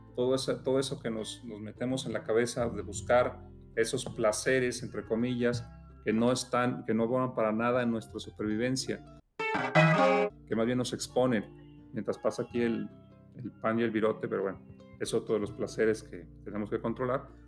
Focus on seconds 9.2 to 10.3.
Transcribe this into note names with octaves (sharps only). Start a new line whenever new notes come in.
A4
G2 B2
D#3 D#5
F#3 G#3 C4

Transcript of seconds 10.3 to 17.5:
que más bien nos exponen, mientras pasa aquí el, el pan y el virote, pero bueno, eso todos los placeres que tenemos que controlar.